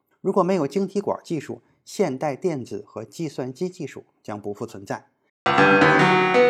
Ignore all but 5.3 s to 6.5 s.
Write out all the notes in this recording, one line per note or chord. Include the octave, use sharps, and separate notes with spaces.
C#2
G2
D#2
F#3
B3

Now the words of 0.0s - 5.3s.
如果没有晶体管技术，现代电子和计算机技术将不复存在。